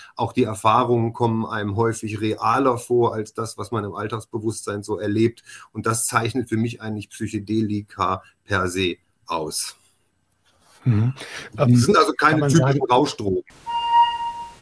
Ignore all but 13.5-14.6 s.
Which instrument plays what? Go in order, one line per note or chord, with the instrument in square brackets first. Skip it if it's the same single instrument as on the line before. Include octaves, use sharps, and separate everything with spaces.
[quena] A#5